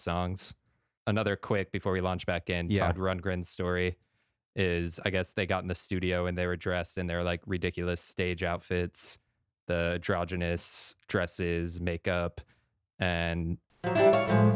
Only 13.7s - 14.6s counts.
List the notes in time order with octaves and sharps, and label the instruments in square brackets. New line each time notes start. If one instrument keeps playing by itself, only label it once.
[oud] F3 F#3
G3 D4 E4
C#5 F5
A2 F3 G#3